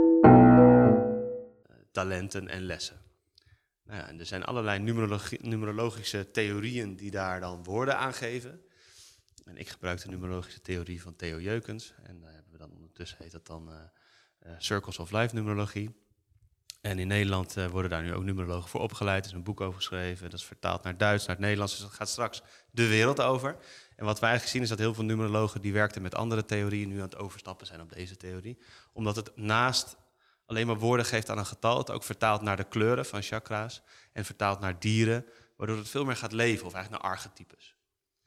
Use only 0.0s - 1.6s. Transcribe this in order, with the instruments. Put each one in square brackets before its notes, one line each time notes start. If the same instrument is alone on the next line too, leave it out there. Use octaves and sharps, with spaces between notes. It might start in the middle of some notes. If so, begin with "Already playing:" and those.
Already playing: [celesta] E4 B4
[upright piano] B1 B2 [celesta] G5
[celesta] B4
[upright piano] A2